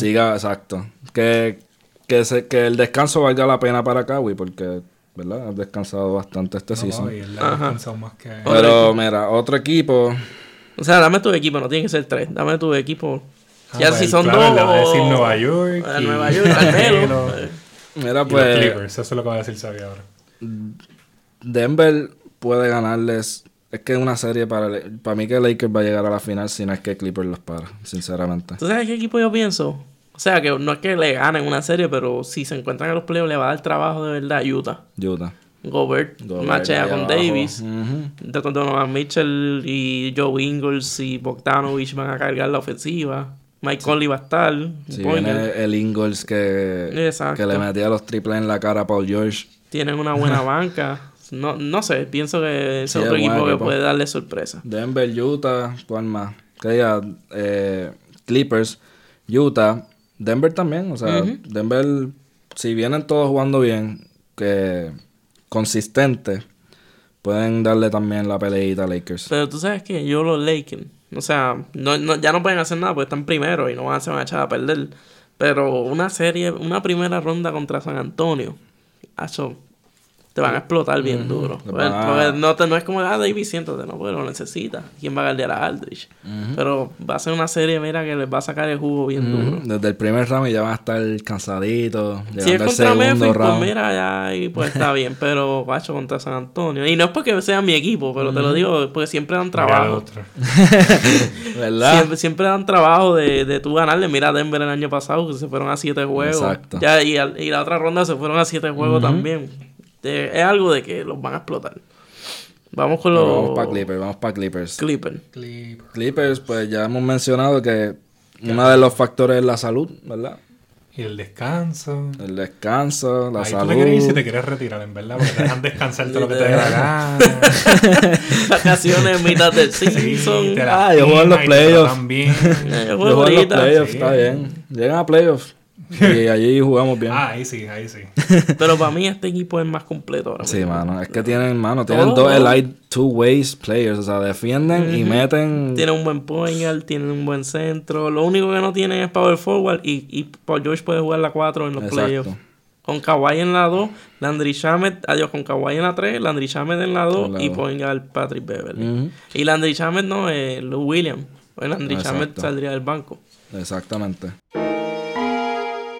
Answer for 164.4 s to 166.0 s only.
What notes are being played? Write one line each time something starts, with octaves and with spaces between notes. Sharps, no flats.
E3 A3 D#4 A#4
B3 G#4 F5 B5